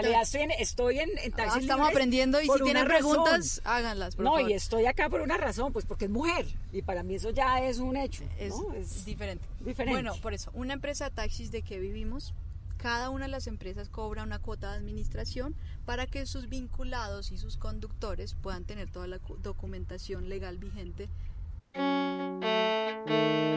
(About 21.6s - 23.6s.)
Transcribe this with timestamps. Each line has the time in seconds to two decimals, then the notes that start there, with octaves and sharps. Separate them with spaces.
21.75 F#3 C#4
22.42 A3
23.07 D#3 A3